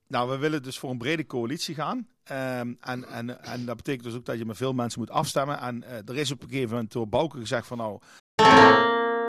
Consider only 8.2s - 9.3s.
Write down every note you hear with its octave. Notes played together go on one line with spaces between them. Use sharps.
A3
C3
A2
A#3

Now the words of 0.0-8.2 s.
Nou, we willen dus voor een brede coalitie gaan. Um, en, en, en dat betekent dus ook dat je met veel mensen moet afstemmen. En uh, er is op een gegeven moment door Bouke gezegd van nou,